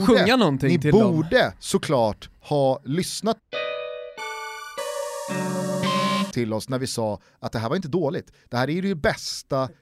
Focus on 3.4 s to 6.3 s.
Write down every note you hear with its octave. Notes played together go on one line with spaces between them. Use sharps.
B4 D5 D#5
A4 D6 F#6
B4 C#5 D5 A#5
C#2 D3 F#3
G3 C6